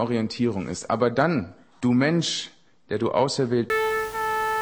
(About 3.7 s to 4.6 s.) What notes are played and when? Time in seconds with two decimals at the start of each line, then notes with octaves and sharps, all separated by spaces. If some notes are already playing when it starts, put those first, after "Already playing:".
Already playing: A4
4.13 A4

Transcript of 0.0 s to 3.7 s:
Orientierung ist. Aber dann, du Mensch, der du auserwählt